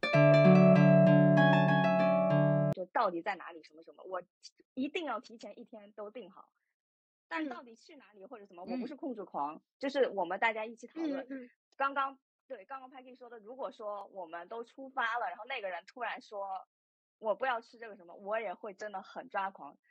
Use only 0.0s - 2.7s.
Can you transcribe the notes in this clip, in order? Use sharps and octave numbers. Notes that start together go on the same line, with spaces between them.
D5
D3 E5
D5
F#3
E5
D3 E5
D3
C#4 G#5
A5
C#4 G#5
E5
C#4 D5
D3